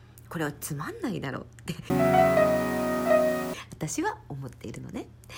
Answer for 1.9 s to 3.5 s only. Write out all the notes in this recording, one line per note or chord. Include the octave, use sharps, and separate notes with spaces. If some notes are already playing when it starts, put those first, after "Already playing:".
Already playing: E2 C#3 F#3
E5
F#5
E5
D#5
E5
D#5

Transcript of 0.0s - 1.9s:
これはつまんないだろうって